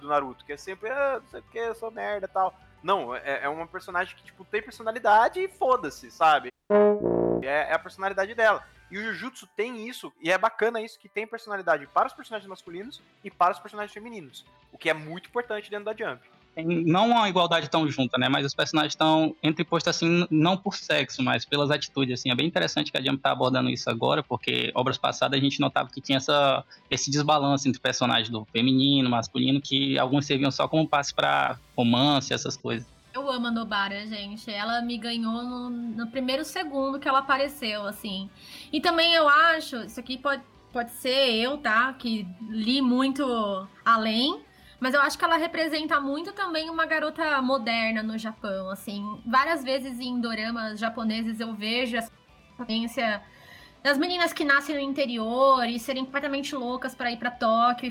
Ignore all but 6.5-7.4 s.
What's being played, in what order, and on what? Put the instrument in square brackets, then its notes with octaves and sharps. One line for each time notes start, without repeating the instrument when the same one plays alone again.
[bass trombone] G#3
A#1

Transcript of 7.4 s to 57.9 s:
É, é, a personalidade dela. E o Jujutsu tem isso, e é bacana isso, que tem personalidade para os personagens masculinos e para os personagens femininos. O que é muito importante dentro da Jump. Não uma igualdade tão junta, né? Mas os personagens estão entrepostos assim, não por sexo, mas pelas atitudes, assim. É bem interessante que a Jump tá abordando isso agora, porque obras passadas a gente notava que tinha essa, esse desbalanço entre personagens do feminino, masculino, que alguns serviam só como passe para romance, essas coisas. Eu amo a Nobara, gente. Ela me ganhou no, no, primeiro segundo que ela apareceu, assim. E também eu acho, isso aqui pode, pode ser eu, tá? Que li muito além. Mas eu acho que ela representa muito também uma garota moderna no Japão, assim. Várias vezes em doramas japoneses eu vejo essa tendência das meninas que nascem no interior e serem completamente loucas para ir para Tóquio e